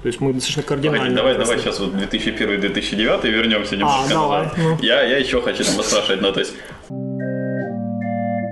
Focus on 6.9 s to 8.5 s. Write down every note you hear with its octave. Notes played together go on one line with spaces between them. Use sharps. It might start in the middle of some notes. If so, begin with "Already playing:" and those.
Already playing: C3 G3 C4
C5 D#5
A2 G3 A#3
D5 F5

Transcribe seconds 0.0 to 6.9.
То есть мы достаточно кардинально. Давай, давай, давай сейчас вот 2001-2009 вернемся немножко давай, назад. ну. Я, я еще хочу там спрашивать, ну то есть